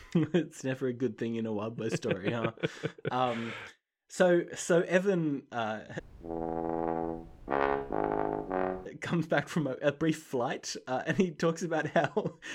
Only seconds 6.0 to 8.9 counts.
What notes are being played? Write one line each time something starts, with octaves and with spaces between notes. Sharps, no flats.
E2
C#2
G#1
F#2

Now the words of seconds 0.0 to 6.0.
it's never a good thing in a West story, huh? um, so so Evan uh,